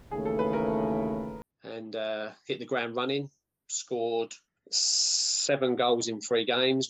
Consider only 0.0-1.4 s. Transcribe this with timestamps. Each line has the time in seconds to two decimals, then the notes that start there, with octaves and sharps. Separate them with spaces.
0.11 D#2 C#3 E3 A3 G#4
0.25 A4
0.39 B4
0.53 A#4